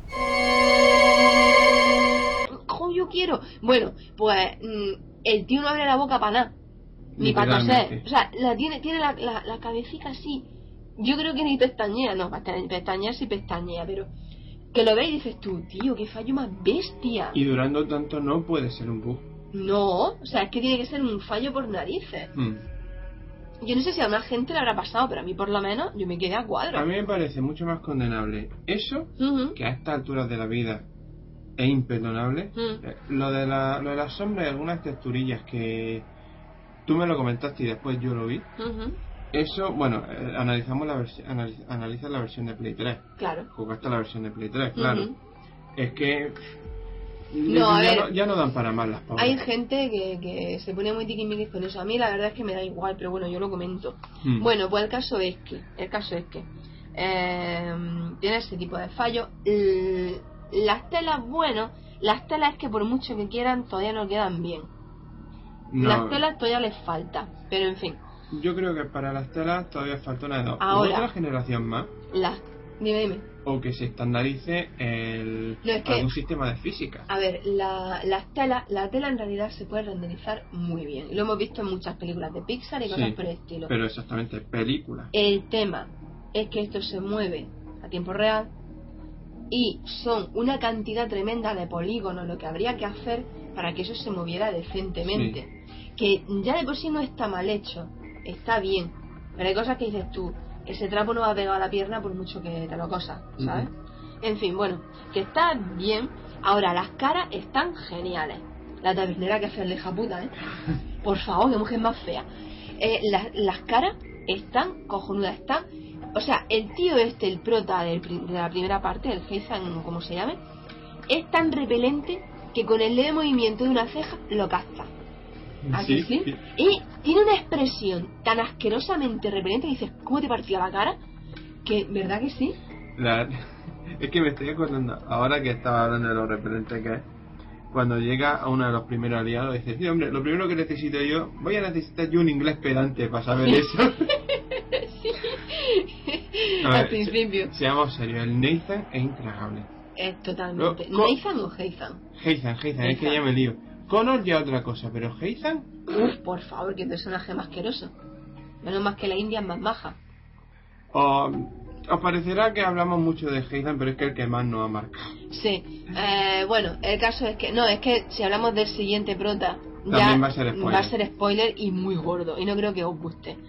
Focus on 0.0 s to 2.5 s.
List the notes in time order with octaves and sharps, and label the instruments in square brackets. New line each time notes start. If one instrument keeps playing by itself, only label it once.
[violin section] B3 C#5 D5 C6 C#7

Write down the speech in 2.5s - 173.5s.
jo, yo quiero! Bueno, pues mm, el tío no abre la boca para nada. Ni para toser. O sea, la tiene, tiene la, la, la cabecita así. Yo creo que ni pestañea. No, pestañea pestañear sí pestañea, pero... Que lo ves y dices tú, tío, qué fallo más bestia. Y durando tanto no puede ser un bug. No, o sea, es que tiene que ser un fallo por narices. Hmm. Yo no sé si a más gente le habrá pasado, pero a mí por lo menos yo me quedé a cuadro. A mí me parece mucho más condenable eso que a estas alturas de la vida es imperdonable. Eh, Lo de la, lo de las sombras y algunas texturillas que tú me lo comentaste y después yo lo vi. Eso, bueno, eh, analizamos la versión, analiz- analiza la versión de Play 3. Claro. Jugaste la versión de Play 3, claro. Es que No, a ya, ver. no, ya no dan para más las pobres. Hay gente que, que se pone muy tiquismiquis con eso. A mí la verdad es que me da igual, pero bueno, yo lo comento. Mm. Bueno, pues el caso es que, el caso es que eh, tiene ese tipo de fallo. L- las telas, bueno, las telas es que por mucho que quieran todavía no quedan bien. No, Las telas todavía les falta, pero en fin, Yo creo que para las telas todavía falta una de dos. Ahora. Otra generación más. las... Dime, dime. O que se estandarice el, No, es que- algún sistema de física. A ver, la, las telas, la tela en realidad se puede renderizar muy bien. Lo hemos visto en muchas películas de Pixar y cosas Sí, por el estilo. Pero exactamente, película. El tema es que esto se mueve a tiempo real y son una cantidad tremenda de polígonos lo que habría que hacer para que eso se moviera decentemente. Que ya de por sí no está mal hecho, está bien. Pero hay cosas que dices tú, ese trapo no va pegado a la pierna por mucho que te lo cosa, ¿sabes? En fin, bueno, que está bien. Ahora, las caras están geniales. La tabernera que hace el hija puta, ¿eh? Por favor, qué mujer más fea. Eh, las- las caras están cojonudas, están... O sea, el tío este, el prota del de la primera parte, el Heizan, como se llame, es tan repelente que con el leve movimiento de una ceja lo capta. ¿A que sí? Y tiene una expresión tan asquerosamente repelente que dices, ¿cómo te partía la cara? Que, ¿verdad que sí? La- es que me estoy acordando, ahora que estaba hablando de lo repelente que es, cuando llega a uno de los primeros aliados, dice, sí, hombre, lo primero que necesito yo, voy a necesitar yo un inglés pedante para saber eso. A Al ver, principio. se- Seamos serios, el Nathan es intragable. Es totalmente. ¿Nathan o Heizan? Heizan, Heizan, es que ya me lío. Connor ya otra cosa, pero Heizan, Uf, por favor, qué personaje más asqueroso. Menos más que la India es más maja. o- os parecerá que hablamos mucho de Heizan, pero es que el que más nos ha marcado. Sí. Eh, bueno, el caso es que. No, es que si hablamos del siguiente prota. Ya También va a ser spoiler. va a ser spoiler y muy gordo. Y no creo que os guste.